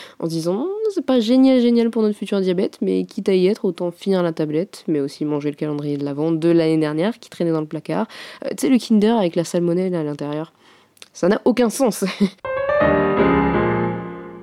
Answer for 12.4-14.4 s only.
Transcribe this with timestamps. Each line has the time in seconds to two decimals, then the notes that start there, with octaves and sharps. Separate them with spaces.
12.45 C5
12.57 C#5
12.69 D5
12.80 D#2 D3 G3 D#5
13.17 C#2 C#3 F3 G#3
13.54 A#2 F3 G#3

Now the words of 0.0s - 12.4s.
en se disant oh, c'est pas génial, génial pour notre futur diabète, mais quitte à y être, autant finir la tablette, mais aussi manger le calendrier de l'avant de l'année dernière qui traînait dans le placard. Euh, tu sais, le Kinder avec la salmonelle à l'intérieur. Ça n'a aucun sens.